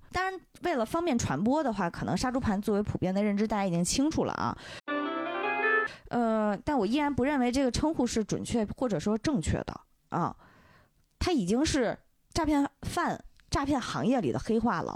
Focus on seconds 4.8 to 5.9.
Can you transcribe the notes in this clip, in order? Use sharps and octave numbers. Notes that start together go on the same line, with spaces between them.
C3 D4
E4
C3
F4
G4
C3 G#4
A4
C3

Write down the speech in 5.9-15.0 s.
呃，但我依然不认为这个称呼是准确或者说正确的啊。它已经是诈骗犯、诈骗行业里的黑话了。